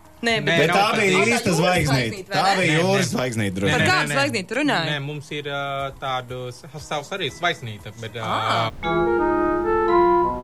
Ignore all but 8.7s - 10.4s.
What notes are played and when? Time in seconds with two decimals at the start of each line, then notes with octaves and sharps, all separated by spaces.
8.83 E3 G#3 F4 G#4
9.06 A#4
9.19 D#4
9.63 A4
9.88 F#3 F4 B5
10.23 B2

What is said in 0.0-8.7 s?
Nē, bet Bet nav tā bija īsta zvaigznīte. zvaigznīte, vai Tā ne? bija jūras zvaigznīte. Par droši. kādu zvaigznīti runāja? Nē, mums ir uh, tādu savs arī svaisnīta, bet Ah.